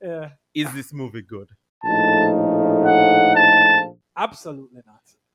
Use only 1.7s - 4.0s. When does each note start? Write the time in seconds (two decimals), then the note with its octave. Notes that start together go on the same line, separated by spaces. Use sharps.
1.83 A#1 A2 F3 A3 D#4 A5
2.85 F#5
3.36 A5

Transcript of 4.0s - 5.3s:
absolutely not.